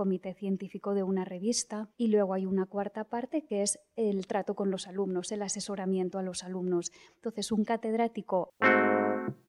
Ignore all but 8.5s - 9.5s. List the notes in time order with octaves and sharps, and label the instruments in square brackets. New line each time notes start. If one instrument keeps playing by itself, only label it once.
[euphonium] G#2 [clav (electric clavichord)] A3 C4 F#4